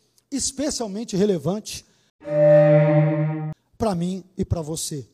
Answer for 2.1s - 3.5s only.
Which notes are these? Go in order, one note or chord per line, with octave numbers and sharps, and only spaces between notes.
D#3 D5